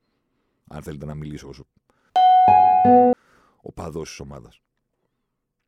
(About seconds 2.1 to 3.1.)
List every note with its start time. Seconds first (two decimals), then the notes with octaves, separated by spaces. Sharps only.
2.16 F#5
2.48 G#5
2.85 B3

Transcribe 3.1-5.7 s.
ο παδός της ομάδας.